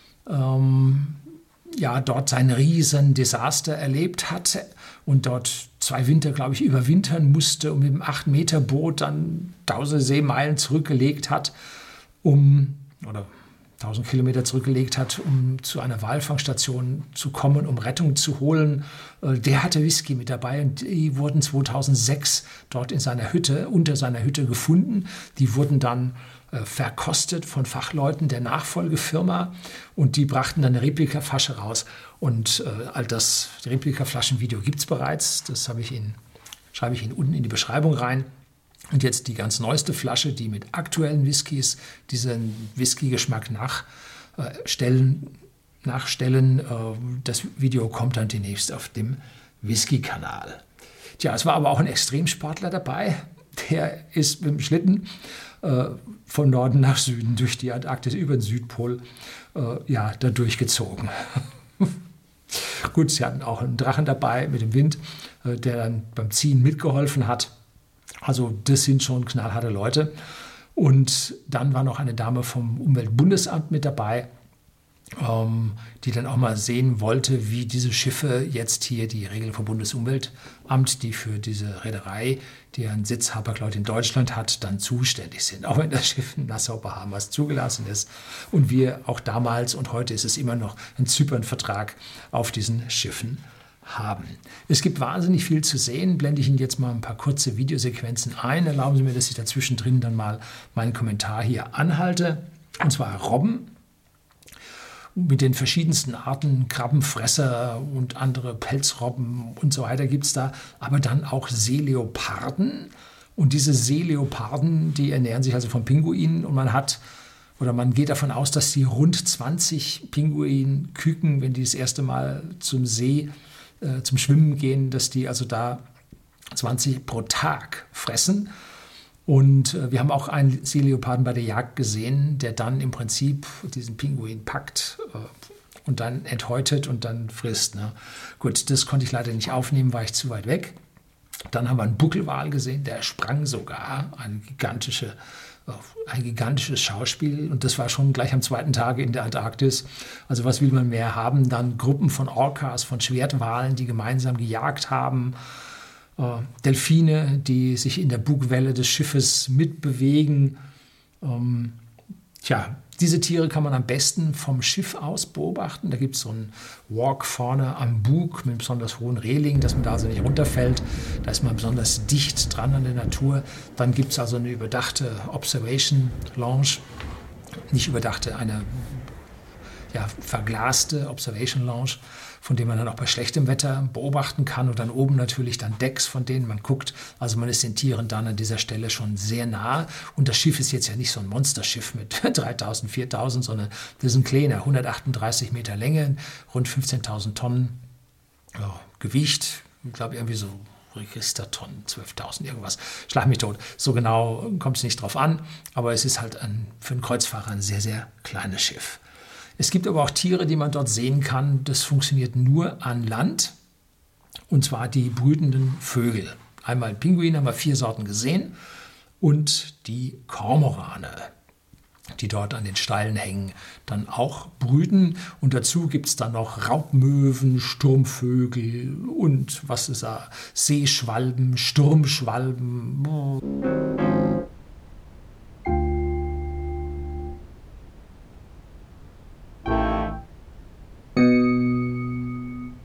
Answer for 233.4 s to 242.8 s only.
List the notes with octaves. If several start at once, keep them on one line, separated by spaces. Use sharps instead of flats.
C#2
C2 D#3 F#3 C4
G#1 F3 C#4 C5
D2 F4 G5 C7
A1 D#2 A3 E4 G5
B2 D#6 C#7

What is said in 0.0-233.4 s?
ähm, ja dort sein riesen Desaster erlebt hat und dort zwei Winter, glaube ich, überwintern musste und mit dem 8-Meter-Boot dann tausende Seemeilen zurückgelegt hat, um, oder 1000 Kilometer zurückgelegt hat, um zu einer Walfangstation zu kommen, um Rettung zu holen. Äh, der hatte Whisky mit dabei und die wurden 2006 dort in seiner Hütte, unter seiner Hütte gefunden. Die wurden dann äh, verkostet von Fachleuten der Nachfolgefirma und die brachten dann eine Replikaflasche raus. Und äh, all das Replikaflaschenvideo gibt es bereits. Das ich Ihnen, schreibe ich Ihnen unten in die Beschreibung rein. Und jetzt die ganz neueste Flasche, die mit aktuellen Whiskys diesen Whisky-Geschmack nachstellen. Äh, nachstellen. Äh, das Video kommt dann demnächst auf dem Whisky-Kanal. Tja, es war aber auch ein Extremsportler dabei. Der ist mit dem Schlitten äh, von Norden nach Süden durch die Antarktis über den Südpol ja, da durchgezogen. Gut, sie hatten auch einen Drachen dabei mit dem Wind, der dann beim Ziehen mitgeholfen hat. Also das sind schon knallharte Leute. Und dann war noch eine Dame vom Umweltbundesamt mit dabei, ähm, die dann auch mal sehen wollte, wie diese Schiffe jetzt hier die Regeln vom Bundesumweltamt, die für diese Reederei, die einen Sitz Hapag-Lloyd in Deutschland hat, dann zuständig sind. Auch wenn das Schiff in Nassau-Bahamas zugelassen ist. Und wir auch damals und heute ist es immer noch ein Zypern-Vertrag auf diesen Schiffen haben. Es gibt wahnsinnig viel zu sehen. Blende ich Ihnen jetzt mal ein paar kurze Videosequenzen ein. Erlauben Sie mir, dass ich dazwischen drin dann mal meinen Kommentar hier anhalte. Und zwar Robben. mit den verschiedensten Arten, Krabbenfresser und andere Pelzrobben und so weiter gibt es da, aber dann auch Seeleoparden. Und diese Seeleoparden, die ernähren sich also von Pinguinen und man hat oder man geht davon aus, dass die rund 20 Pinguinküken, wenn die das erste Mal zum See, äh, zum Schwimmen gehen, dass die also da 20 pro Tag fressen. Und äh, wir haben auch einen Seeleoparden bei der Jagd gesehen, der dann im Prinzip diesen Pinguin packt äh, und dann enthäutet und dann frisst. Ne? Gut, das konnte ich leider nicht aufnehmen, war ich zu weit weg. Dann haben wir einen Buckelwal gesehen, der sprang sogar, eine gigantische, ein gigantisches Schauspiel. Und das war schon gleich am zweiten Tag in der Antarktis. Also was will man mehr haben? Dann Gruppen von Orcas, von Schwertwalen, die gemeinsam gejagt haben. Äh, Delfine, die sich in der Bugwelle des Schiffes mitbewegen. Ähm, tja, diese Tiere kann man am besten vom Schiff aus beobachten. Da gibt es so einen Walk vorne am Bug mit besonders hohen Reling, dass man da also nicht runterfällt. Da ist man besonders dicht dran an der Natur. Dann gibt es also eine überdachte Observation Lounge. Nicht überdachte, eine ja, verglaste Observation Lounge von denen man dann auch bei schlechtem Wetter beobachten kann und dann oben natürlich dann Decks, von denen man guckt. Also man ist den Tieren dann an dieser Stelle schon sehr nah und das Schiff ist jetzt ja nicht so ein Monsterschiff mit 3000, 4000, sondern das ist ein kleiner, 138 Meter Länge, rund 15.000 Tonnen ja, Gewicht, ich glaube irgendwie so Registertonnen, 12.000 irgendwas. Schlag mich tot. So genau kommt es nicht drauf an, aber es ist halt ein, für einen Kreuzfahrer ein sehr, sehr kleines Schiff. Es gibt aber auch Tiere, die man dort sehen kann. Das funktioniert nur an Land. Und zwar die brütenden Vögel. Einmal Pinguine haben wir vier Sorten gesehen. Und die Kormorane, die dort an den Steilen hängen, dann auch brüten. Und dazu gibt es dann noch Raubmöwen, Sturmvögel und was ist da, Seeschwalben, Sturmschwalben, oh,